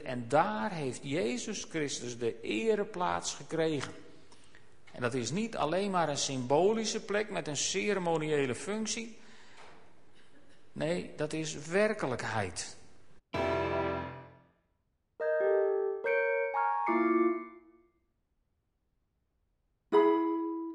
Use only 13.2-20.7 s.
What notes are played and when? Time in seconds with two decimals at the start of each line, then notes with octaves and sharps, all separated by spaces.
13.34 F1 F2 B2 D3 G3 E4
15.20 A#4 D#5 G6 G#6
15.40 G4 A4
16.04 A#4 C#5 G6 C#7 D7
16.54 G#5 A#5 C#6 F6 G#6
16.87 A#3 E4 F4 D6 C7 C#7
17.12 F4
19.92 E4 G#4 B5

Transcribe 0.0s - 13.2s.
En daar heeft Jezus Christus de ereplaats gekregen. En dat is niet alleen maar een symbolische plek met een ceremoniële functie. Nee, dat is werkelijkheid.